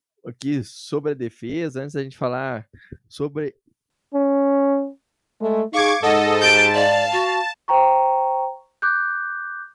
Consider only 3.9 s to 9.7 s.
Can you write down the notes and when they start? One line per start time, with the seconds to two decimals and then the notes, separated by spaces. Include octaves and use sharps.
4.14 C#4
5.40 G#3 A3
5.73 D#4 G#4 F5 C#6 D6 G#6
6.02 G#2 A4 D#5 F#5
6.41 G4 A5 G6 D7
6.74 D5 F5
7.12 F#4
7.68 C5 G5 A#5 C#6
8.82 D6 F#6 G6